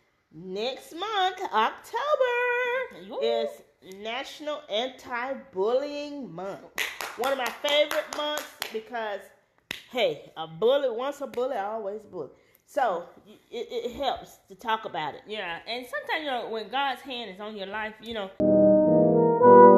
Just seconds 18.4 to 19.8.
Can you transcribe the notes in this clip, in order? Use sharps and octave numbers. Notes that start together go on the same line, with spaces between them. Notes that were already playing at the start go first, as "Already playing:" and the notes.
Already playing: E2 B2 G3 D#4
G#2 E3 A#3
A#4
A#2 G3 B3 B4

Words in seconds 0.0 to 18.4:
next month, October, Yoo. is National Anti-Bullying Month. One of my favorite months because, hey, a bully, once a bully, always a bully. So it, it helps to talk about it. Yeah, and sometimes you know when God's hand is on your life, you know, and